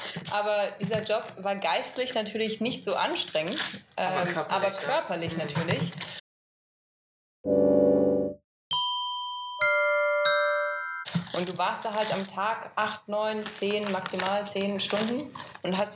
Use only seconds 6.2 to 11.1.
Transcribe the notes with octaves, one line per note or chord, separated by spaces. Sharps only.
D2 G2 G3 C#4 B4 D5
B5 G7
D5 F6 C7
E6 G6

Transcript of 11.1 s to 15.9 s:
Und du warst da halt am Tag 8, 9, 10, maximal 10 Stunden und hast